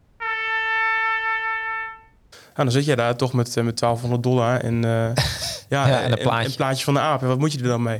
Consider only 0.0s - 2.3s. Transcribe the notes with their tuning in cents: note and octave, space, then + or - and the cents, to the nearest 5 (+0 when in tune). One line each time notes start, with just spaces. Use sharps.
A4 +20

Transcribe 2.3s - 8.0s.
Nou, dan zit jij daar toch met, eh, met 1200 dollar en, eh, ja, Ja, en een en- plaatje. en plaatje van de aap. En wat moet je er dan mee?